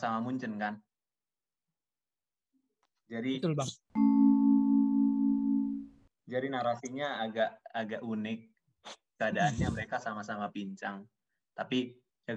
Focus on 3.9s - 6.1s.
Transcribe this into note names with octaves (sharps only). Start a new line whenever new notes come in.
A3 C#4